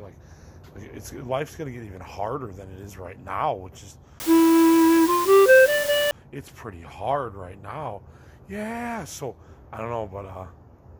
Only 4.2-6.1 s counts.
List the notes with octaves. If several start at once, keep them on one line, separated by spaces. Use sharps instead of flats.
E4
F4
G4
C5
D5
D5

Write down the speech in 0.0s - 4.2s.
Like, it's life's to get even harder than it is right now, which is,